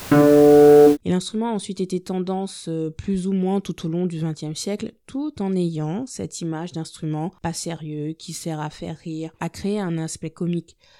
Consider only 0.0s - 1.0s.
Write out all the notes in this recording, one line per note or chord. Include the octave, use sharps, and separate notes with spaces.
D3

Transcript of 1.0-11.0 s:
Et l'instrument a ensuite été tendance euh, plus ou moins tout au long du XXe siècle, tout en ayant cette image d'instrument pas sérieux, qui sert à faire rire, à créer un aspect comique.